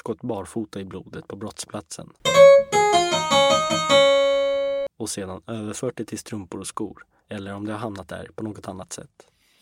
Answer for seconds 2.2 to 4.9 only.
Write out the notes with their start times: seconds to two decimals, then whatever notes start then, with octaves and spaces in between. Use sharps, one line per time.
2.26 C5
2.34 C#5
2.73 G#4
2.93 F4
3.12 D#4
3.31 C#4
3.50 D#4
3.70 D#4
3.90 C#4